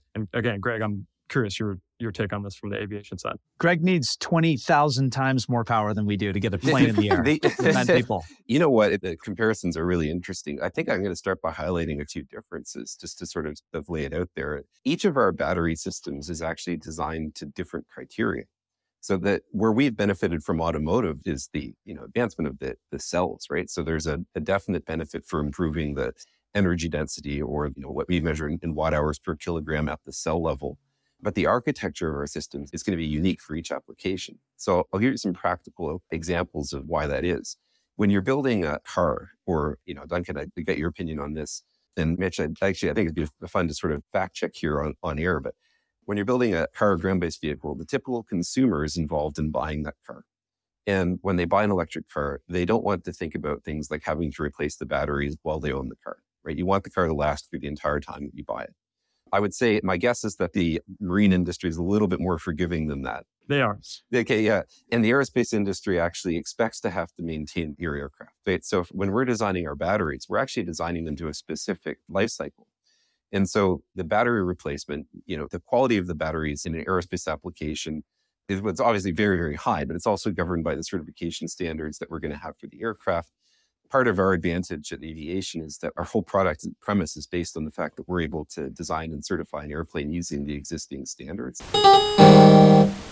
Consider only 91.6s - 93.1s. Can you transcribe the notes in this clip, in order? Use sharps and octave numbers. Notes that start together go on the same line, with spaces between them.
G#4
G4
G#4
G#2 D#3 G3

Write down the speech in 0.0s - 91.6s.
And again, Greg, I'm curious your your take on this from the aviation side. Greg needs 20,000 times more power than we do to get a plane in the air. they, people. You know what? The comparisons are really interesting. I think I'm going to start by highlighting a few differences just to sort of, of lay it out there. Each of our battery systems is actually designed to different criteria. So that where we've benefited from automotive is the, you know, advancement of the, the cells, right? So there's a, a definite benefit for improving the energy density or, you know, what we measure in, in watt hours per kilogram at the cell level but the architecture of our systems is going to be unique for each application. So I'll give you some practical examples of why that is. When you're building a car, or, you know, Duncan, I get your opinion on this. And Mitch, I'd, actually, I think it'd be fun to sort of fact check here on, on air. But when you're building a car or ground based vehicle, the typical consumer is involved in buying that car. And when they buy an electric car, they don't want to think about things like having to replace the batteries while they own the car, right? You want the car to last for the entire time that you buy it. I would say my guess is that the marine industry is a little bit more forgiving than that. They are. Okay, yeah. And the aerospace industry actually expects to have to maintain your aircraft. Right? So if, when we're designing our batteries, we're actually designing them to a specific life cycle. And so the battery replacement, you know, the quality of the batteries in an aerospace application is what's obviously very, very high, but it's also governed by the certification standards that we're going to have for the aircraft part of our advantage at Eviation is that our whole product premise is based on the fact that we're able to design and certify an airplane using the existing standards.